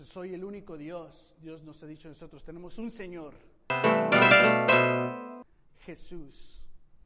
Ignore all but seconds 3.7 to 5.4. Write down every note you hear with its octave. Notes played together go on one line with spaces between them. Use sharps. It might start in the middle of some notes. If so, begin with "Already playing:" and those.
Already playing: C3 B3 C5 E5
G2 E3 A3
B2 G3 B3 D5 F5
C5 E5
D5 F5
B2 A3
B2 B3 C5 E5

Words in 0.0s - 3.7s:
soy el único Dios. Dios nos ha dicho a nosotros, tenemos un Señor,